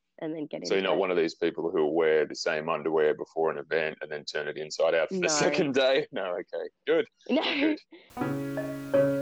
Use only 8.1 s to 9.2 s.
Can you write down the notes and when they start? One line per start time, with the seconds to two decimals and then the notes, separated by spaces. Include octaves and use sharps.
8.17 B3
8.21 C#3 C#4 E4
8.57 D#5
8.94 C#3 C#4 C#5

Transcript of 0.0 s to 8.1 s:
and then get So you're not it. one of these people who will wear the same underwear before an event and then turn it inside out for No. the second day. No, okay, good. No, Good.